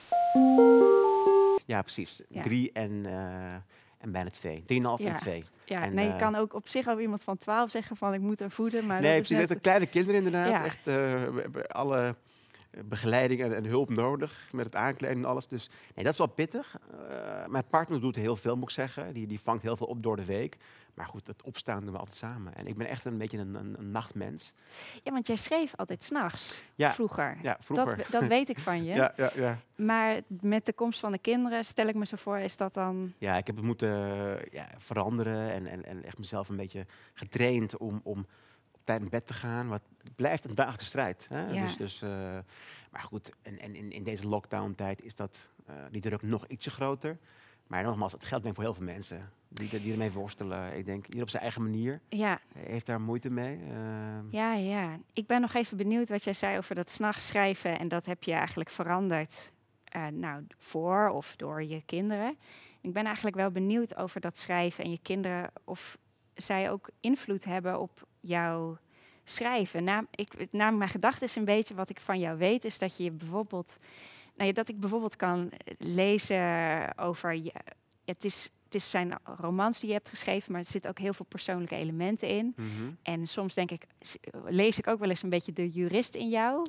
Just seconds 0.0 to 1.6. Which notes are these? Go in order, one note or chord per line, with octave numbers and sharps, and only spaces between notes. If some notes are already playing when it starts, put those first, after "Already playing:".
F5
C4
A#4
G4
A5
G4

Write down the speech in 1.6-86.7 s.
Ja, precies. Drie en, uh, en bijna twee. Drieënhalf ja. en twee. Ja, en, nee, je uh, kan ook op zich over iemand van twaalf zeggen van ik moet hem voeden. Maar nee, dat precies. Net... Net... kleine kinderen inderdaad. Ja. Echt uh, alle begeleiding en, en, hulp nodig met het aankleden en alles. Dus nee, dat is wel pittig. Uh, mijn partner doet heel veel, moet ik zeggen. Die, die vangt heel veel op door de week. Maar goed, het opstaan doen we altijd samen. En ik ben echt een beetje een, een, een nachtmens. Ja, want jij schreef altijd s'nachts, ja, vroeger. Ja, vroeger. Dat, dat weet ik van je. ja, ja, ja. Maar met de komst van de kinderen, stel ik me zo voor, is dat dan... Ja, ik heb het moeten ja, veranderen en, en, en echt mezelf een beetje getraind om... om tijd in bed te gaan. Wat blijft een dagelijkse strijd. Hè? Ja. Dus, dus, uh, maar goed, en, en in, in deze lockdown-tijd is dat uh, die druk nog ietsje groter. Maar nogmaals, het geldt denk voor heel veel mensen die, die ermee worstelen. Ik denk, ieder op zijn eigen manier ja. heeft daar moeite mee. Uh, ja, ja. Ik ben nog even benieuwd wat jij zei over dat s'nachts schrijven. En dat heb je eigenlijk veranderd. Uh, nou, voor of door je kinderen. Ik ben eigenlijk wel benieuwd over dat schrijven en je kinderen. Of zij ook invloed hebben op jouw schrijven. Naam, ik, namelijk mijn gedachte is een beetje wat ik van jou weet, is dat je bijvoorbeeld, nou ja, dat ik bijvoorbeeld kan lezen over je. Het is, het is zijn romans die je hebt geschreven, maar er zitten ook heel veel persoonlijke elementen in. mm -hmm. En soms denk ik, lees ik ook wel eens een beetje de jurist in jou.